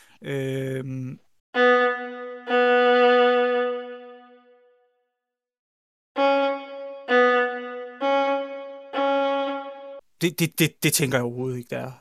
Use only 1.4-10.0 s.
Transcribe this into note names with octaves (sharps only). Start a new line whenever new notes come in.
B3
B3
C#4
B3
C#4
C#4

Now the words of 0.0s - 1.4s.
Øhm,